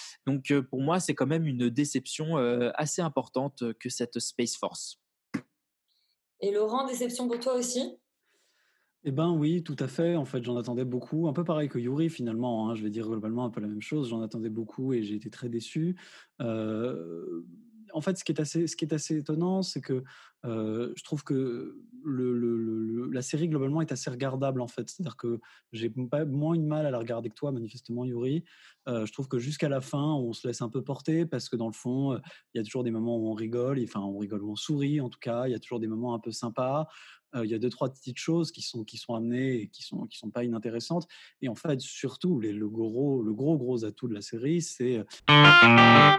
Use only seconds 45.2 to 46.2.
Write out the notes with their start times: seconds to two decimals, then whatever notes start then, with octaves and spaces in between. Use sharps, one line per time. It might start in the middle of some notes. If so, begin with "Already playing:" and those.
45.29 D3
45.45 F4
45.62 A#2
45.78 G4
45.95 D3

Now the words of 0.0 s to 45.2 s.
donc euh, pour moi c'est quand même une déception euh, assez importante que cette Space Force. Et Laurent, déception pour toi aussi? Eh ben oui, tout à fait. En fait, j'en attendais beaucoup. Un peu pareil que Yuri, finalement. hein. Je vais dire globalement un peu la même chose. J'en attendais beaucoup et j'ai été très déçu. Euh, en fait, ce qui est assez, ce qui est assez étonnant, c'est que euh, je trouve que le, le, le- la série globalement est assez regardable en fait. C'est-à-dire que j'ai pas moins une mal à la regarder que toi, manifestement, Yuri. Euh, je trouve que jusqu'à la fin, on se laisse un peu porter parce que dans le fond, euh, il y a toujours des moments où on rigole, enfin on rigole ou on sourit en tout cas. Il y a toujours des moments un peu sympas. Euh, il y a deux trois petites choses qui sont qui sont amenées et qui sont qui sont pas inintéressantes. Et en fait, surtout les, le gros le gros gros atout de la série, c'est